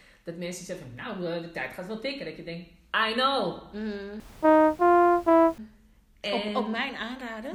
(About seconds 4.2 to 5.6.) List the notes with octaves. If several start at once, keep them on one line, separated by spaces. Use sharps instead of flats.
D#4
F4
E4